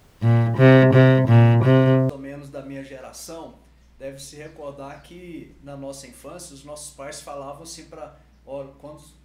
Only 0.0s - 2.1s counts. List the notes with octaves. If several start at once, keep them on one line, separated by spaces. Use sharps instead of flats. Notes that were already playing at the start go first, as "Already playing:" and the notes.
A#2
C3
C3
A#2
C3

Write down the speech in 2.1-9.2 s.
ou menos da minha geração, deve se recordar que na nossa infância os nossos pais falavam assim para quando